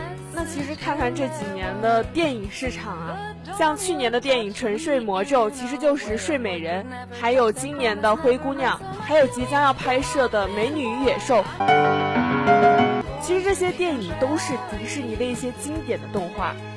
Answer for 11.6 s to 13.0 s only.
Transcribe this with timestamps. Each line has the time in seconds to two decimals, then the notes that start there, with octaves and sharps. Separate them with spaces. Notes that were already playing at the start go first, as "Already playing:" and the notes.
Already playing: G2 G5
11.68 D3 F#5
11.84 G2
12.00 G2
12.15 E2
12.31 C#3
12.47 G#3 F5
12.62 G#3 F5
12.78 B2 F#5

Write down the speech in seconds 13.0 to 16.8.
其实这些电影都是迪士尼的一些经典的动画。